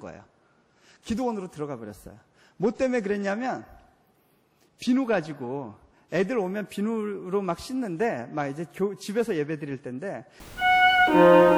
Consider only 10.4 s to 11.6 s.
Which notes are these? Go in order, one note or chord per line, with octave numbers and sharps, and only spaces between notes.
F#5
F3 D#4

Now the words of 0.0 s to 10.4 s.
거예요. 기도원으로 들어가 버렸어요. 뭐 때문에 그랬냐면 비누 가지고 애들 오면 비누로 막 씻는데 막 이제 집에서 예배 드릴 때인데